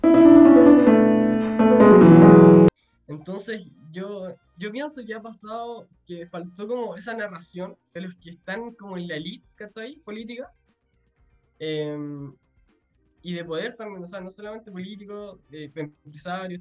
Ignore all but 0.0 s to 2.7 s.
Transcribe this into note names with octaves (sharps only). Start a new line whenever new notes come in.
E4
E4
D4
D4
C#4
B3
D4
B3
A3
A3
B3
G#3
F#3
E3
F#3
G#3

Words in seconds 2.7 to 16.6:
Entonces, yo, yo pienso que ha pasado que faltó como esa narración de los que están como en la elite, ¿cachai? Política. Em, y de poder también, o sea, no solamente políticos, eh, empresarios,